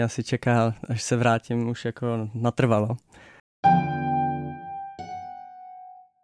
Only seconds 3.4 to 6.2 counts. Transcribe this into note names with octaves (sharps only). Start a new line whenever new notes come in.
E2 D3 F3 G5
F#5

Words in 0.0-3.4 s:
asi čeká, až se vrátím už jako natrvalo.